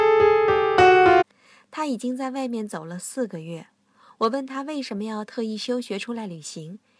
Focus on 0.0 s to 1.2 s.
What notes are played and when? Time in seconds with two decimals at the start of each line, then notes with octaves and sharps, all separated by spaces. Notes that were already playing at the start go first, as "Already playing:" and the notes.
Already playing: G#4 A4
0.20 G#4
0.48 G4
0.78 F#4
1.06 F4